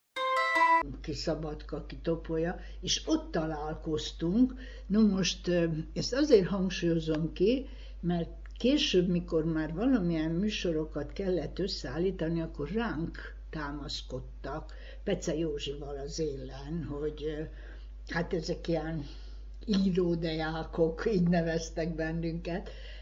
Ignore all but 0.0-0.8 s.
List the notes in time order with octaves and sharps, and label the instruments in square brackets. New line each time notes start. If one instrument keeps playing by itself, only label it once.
[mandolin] C5
E5
E4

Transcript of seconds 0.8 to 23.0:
ki Szabadka, ki Topolya, és ott találkoztunk. No most ezt azért hangsúlyozom ki, mert később, mikor már valamilyen műsorokat kellett összeállítani, akkor ránk támaszkodtak Pece Józsival az élen, hogy hát ezek ilyen íródejákok, így neveztek bennünket.